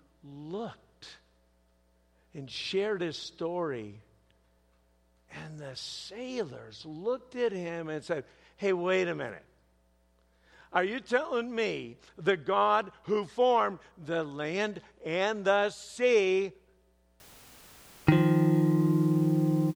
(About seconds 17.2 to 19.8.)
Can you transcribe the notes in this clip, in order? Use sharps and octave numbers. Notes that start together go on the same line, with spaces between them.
D#3 F3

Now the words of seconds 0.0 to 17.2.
looked and shared his story, and the sailors looked at him and said, Hey, wait a minute. Are you telling me the God who formed the land and the sea